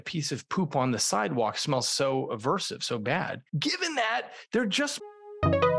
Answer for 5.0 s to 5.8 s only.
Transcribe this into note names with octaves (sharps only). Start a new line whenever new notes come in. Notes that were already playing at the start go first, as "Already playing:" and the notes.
Already playing: G#4
F#2 C#3 E3 D#5
C#5
B4 D#5